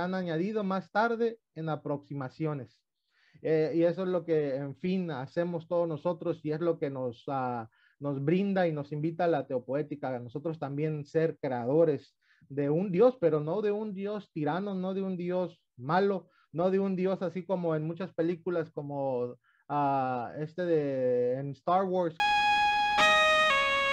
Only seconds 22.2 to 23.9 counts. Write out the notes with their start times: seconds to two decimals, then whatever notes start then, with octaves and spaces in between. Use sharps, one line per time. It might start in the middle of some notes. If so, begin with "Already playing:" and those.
Already playing: G#5
22.99 D#5
23.51 C#5